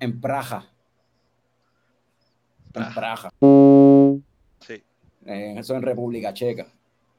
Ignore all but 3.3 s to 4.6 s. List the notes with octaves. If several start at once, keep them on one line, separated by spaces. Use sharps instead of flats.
C#3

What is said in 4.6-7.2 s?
Sí. Eh, eso en República Checa.